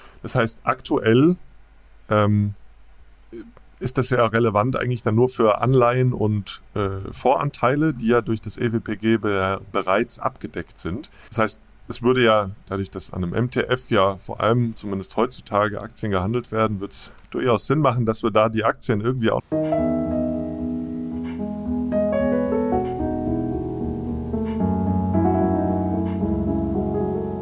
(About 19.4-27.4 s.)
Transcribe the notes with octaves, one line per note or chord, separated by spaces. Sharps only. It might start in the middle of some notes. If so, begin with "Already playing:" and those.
D#3 D#5
E5
E2
E2
D#5
E2
E2
E2
E2
G#3
E2
G#3 D#5
C#5
E2
B4
E2
A4
E1 F#4
E1 D#4
E1 E4
E1 F#4
D#2
D#2
A3
F#2
F#2
F#2 E4
F#4
E4
F#2
D#4
F#2
A3 E4
C#2 E4
C#3 E4
C#2 F#4
G#4
F#3
A4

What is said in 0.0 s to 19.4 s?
Das heißt, aktuell ähm, ist das ja relevant eigentlich dann nur für Anleihen und äh, Voranteile, die ja durch das EWPG be bereits abgedeckt sind. Das heißt, es würde ja, dadurch, dass an einem MTF ja vor allem zumindest heutzutage Aktien gehandelt werden, wird es durchaus Sinn machen, dass wir da die Aktien irgendwie auch